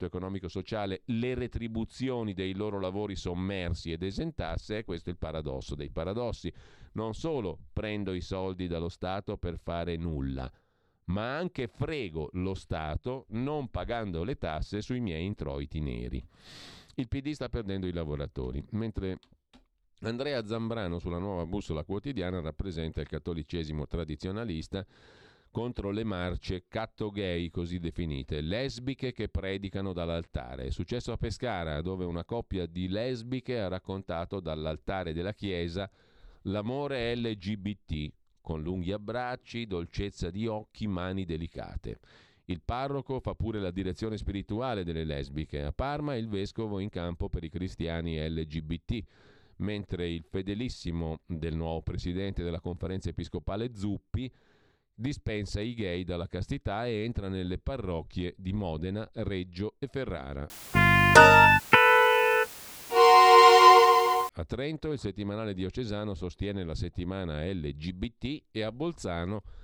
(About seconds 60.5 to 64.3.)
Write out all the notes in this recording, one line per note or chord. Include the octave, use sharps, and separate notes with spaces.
G1 F4
A#4 D#5 A5 D#6 F#6
A4 B4
F#4 A#4 C6